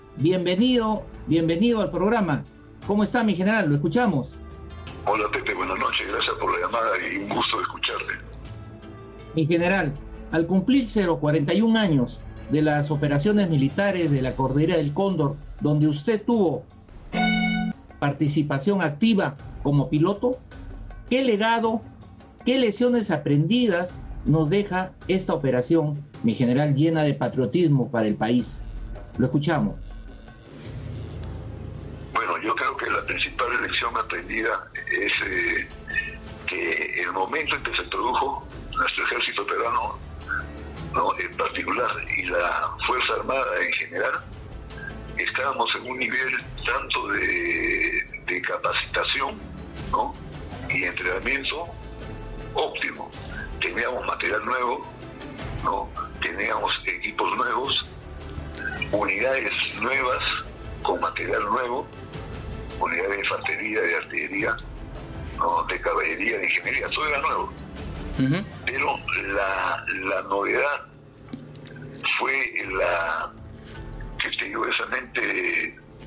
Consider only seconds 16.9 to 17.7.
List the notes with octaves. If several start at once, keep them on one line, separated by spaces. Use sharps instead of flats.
F3 A3 F#5